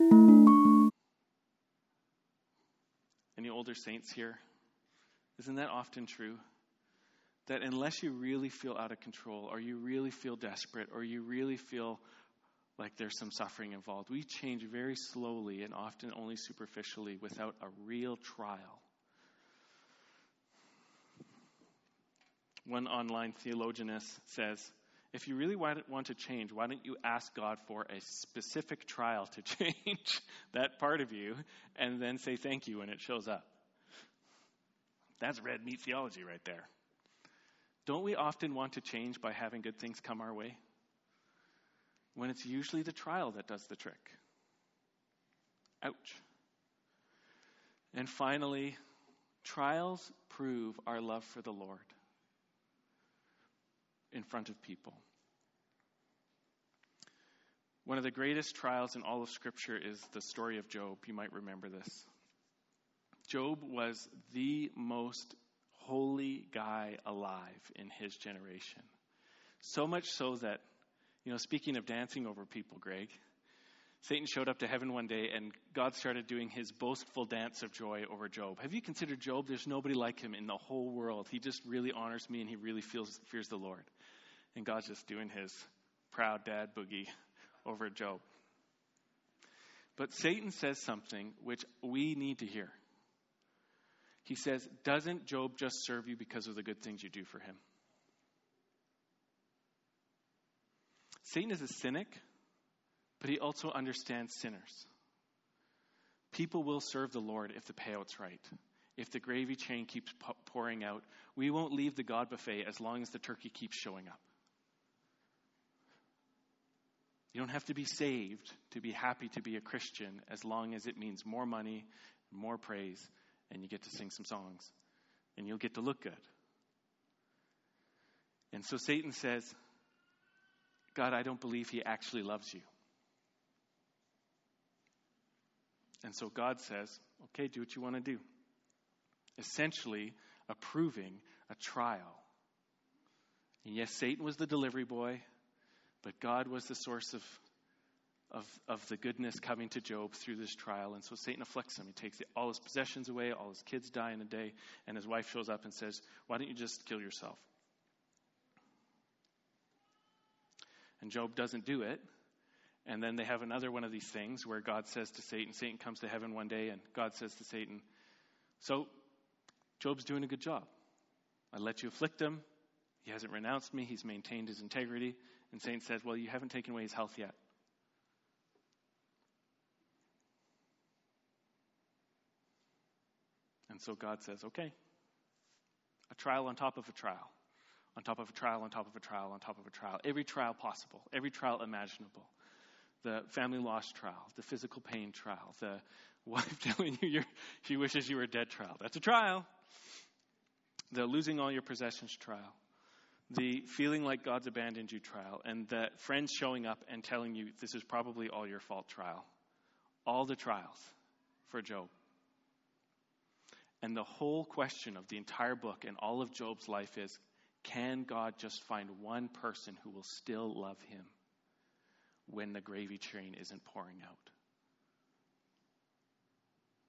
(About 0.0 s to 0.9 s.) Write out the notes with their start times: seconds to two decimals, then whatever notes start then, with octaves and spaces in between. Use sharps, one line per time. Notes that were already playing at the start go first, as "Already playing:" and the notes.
Already playing: E4
0.11 A3
0.28 D4
0.46 D4 C#6
0.65 A3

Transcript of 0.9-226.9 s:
Any older saints here? Isn't that often true? That unless you really feel out of control, or you really feel desperate, or you really feel like there's some suffering involved, we change very slowly and often only superficially without a real trial. One online theologianist says, if you really want to change, why don't you ask God for a specific trial to change that part of you and then say thank you when it shows up? That's red meat theology right there. Don't we often want to change by having good things come our way? When it's usually the trial that does the trick. Ouch. And finally, trials prove our love for the Lord in front of people. One of the greatest trials in all of Scripture is the story of Job. You might remember this. Job was the most holy guy alive in his generation. So much so that, you know, speaking of dancing over people, Greg, Satan showed up to heaven one day and God started doing his boastful dance of joy over Job. Have you considered Job? There's nobody like him in the whole world. He just really honors me and he really feels, fears the Lord. And God's just doing his proud dad boogie over Job. But Satan says something which we need to hear. He says, Doesn't Job just serve you because of the good things you do for him? Satan is a cynic, but he also understands sinners. People will serve the Lord if the payout's right. If the gravy train keeps pouring out, we won't leave the God buffet as long as the turkey keeps showing up. You don't have to be saved to be happy to be a Christian as long as it means more money, more praise, and you get to sing some songs. And you'll get to look good. And so Satan says, God, I don't believe he actually loves you. And so God says, okay, do what you want to do. Essentially, approving a trial. And yes, Satan was the delivery boy. But God was the source of, of, of the goodness coming to Job through this trial. And so Satan afflicts him. He takes all his possessions away, all his kids die in a day, and his wife shows up and says, Why don't you just kill yourself? And Job doesn't do it. And then they have another one of these things where God says to Satan, Satan comes to heaven one day, and God says to Satan, So, Job's doing a good job. I let you afflict him. He hasn't renounced me. He's maintained his integrity. And Satan says, Well, you haven't taken away his health yet. And so God says, Okay, a trial on top of a trial, on top of a trial, on top of a trial, on top of a trial. Every trial possible, every trial imaginable. The family loss trial, the physical pain trial, the wife telling you she wishes you were dead trial. That's a trial. The losing all your possessions trial the feeling like God's abandoned you trial, and the friends showing up and telling you this is probably all your fault trial. All the trials for Job. And the whole question of the entire book and all of Job's life is can God just find one person who will still love him when the gravy train isn't pouring out?